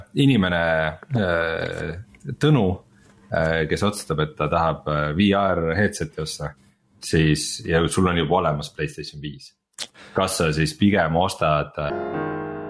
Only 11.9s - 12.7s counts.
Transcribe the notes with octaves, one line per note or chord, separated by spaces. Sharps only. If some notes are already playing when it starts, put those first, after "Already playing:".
Already playing: F#1 F#2 G#3 F4 G#4
D#3